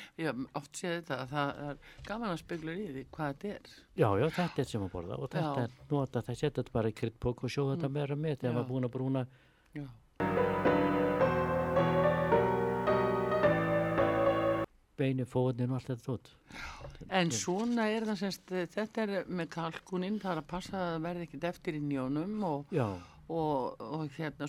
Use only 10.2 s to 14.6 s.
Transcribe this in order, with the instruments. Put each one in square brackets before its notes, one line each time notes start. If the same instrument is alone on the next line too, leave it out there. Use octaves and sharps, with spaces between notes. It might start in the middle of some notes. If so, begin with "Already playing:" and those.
Already playing: [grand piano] A1 G2 D3 F#3 [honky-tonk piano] A#4
[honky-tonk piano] B4
[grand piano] A1 G2 D3 F#3 [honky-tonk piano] B4
[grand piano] E1 E2 B2 [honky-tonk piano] C5
[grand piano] E1 E2 B2 [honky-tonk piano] C#5
[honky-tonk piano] D5
[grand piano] B1 B2 G3 [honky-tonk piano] A#4
[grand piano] B1 B2 G3 [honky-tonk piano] D#5
[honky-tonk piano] D#5
[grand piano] A1 A2 E3 [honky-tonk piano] D5
[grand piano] A1 A2 E3 [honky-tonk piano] C#5
[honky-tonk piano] C#5